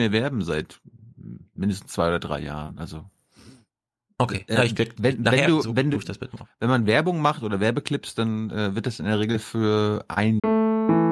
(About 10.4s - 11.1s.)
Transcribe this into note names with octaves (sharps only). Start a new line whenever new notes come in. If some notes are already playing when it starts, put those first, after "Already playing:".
A3
E3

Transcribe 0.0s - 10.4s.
mir werben seit mindestens zwei oder drei Jahren. Also Okay, ja, ich klick, wenn, wenn du, so wenn du, wenn man Werbung macht oder Werbeclips, dann äh, wird das in der Regel für ein